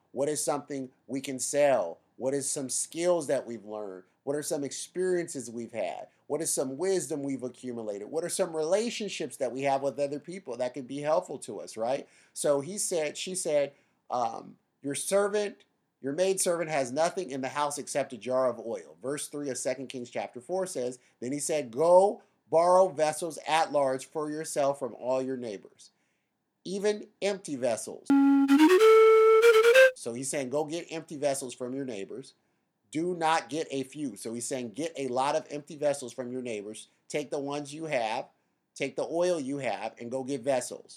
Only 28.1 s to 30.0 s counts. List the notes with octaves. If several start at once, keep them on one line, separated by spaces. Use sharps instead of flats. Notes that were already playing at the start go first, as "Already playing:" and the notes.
Already playing: C#4
C#4
D#4
F#4
A4
A#4
A4
A#4
C5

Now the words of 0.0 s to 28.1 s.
What is something we can sell? What is some skills that we've learned? What are some experiences we've had? What is some wisdom we've accumulated? What are some relationships that we have with other people that could be helpful to us, right? So he said, she said, um, your servant, your maidservant has nothing in the house except a jar of oil. Verse 3 of 2 Kings chapter 4 says, Then he said, Go borrow vessels at large for yourself from all your neighbors, even empty vessels.